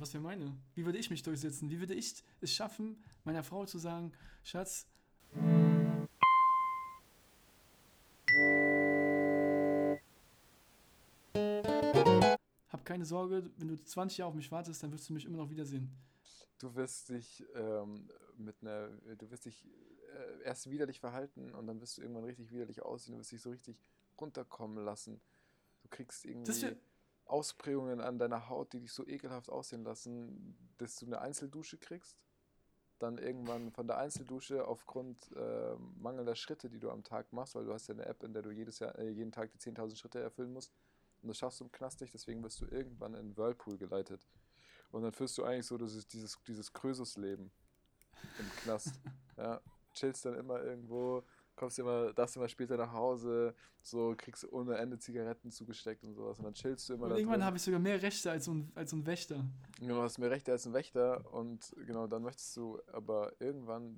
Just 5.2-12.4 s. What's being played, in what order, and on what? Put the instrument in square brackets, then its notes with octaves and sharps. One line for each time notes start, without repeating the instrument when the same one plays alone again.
[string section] D3 E3 A3
[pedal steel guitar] C6
[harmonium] G2 D3 [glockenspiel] B6
[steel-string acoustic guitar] G#3
A3 D4
D4
C#3 F4 G4 A4 A#4 G#5
G#2 F#3 A#4 A#5
G#3 A3 B4 E5 F#5 G#5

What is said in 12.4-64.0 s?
hab keine Sorge, wenn du 20 Jahre auf mich wartest, dann wirst du mich immer noch wiedersehen. Du wirst dich ähm, mit einer, du wirst dich äh, erst widerlich verhalten und dann wirst du irgendwann richtig widerlich aussehen. Du wirst dich so richtig runterkommen lassen. Du kriegst irgendwie Ausprägungen an deiner Haut, die dich so ekelhaft aussehen lassen, dass du eine Einzeldusche kriegst. Dann irgendwann von der Einzeldusche aufgrund äh, mangelnder Schritte, die du am Tag machst, weil du hast ja eine App, in der du jedes Jahr, äh, jeden Tag die 10.000 Schritte erfüllen musst. Und das schaffst du im Knast nicht, deswegen wirst du irgendwann in einen Whirlpool geleitet. Und dann führst du eigentlich so dieses, dieses, dieses Krösus-Leben im Knast. ja, chillst dann immer irgendwo, kommst du immer, darfst du immer später nach Hause, so kriegst du ohne Ende Zigaretten zugesteckt und sowas und dann chillst du immer Und irgendwann habe ich sogar mehr Rechte als so ein, als so ein Wächter. Genau, du hast mehr Rechte als ein Wächter und genau, dann möchtest du aber irgendwann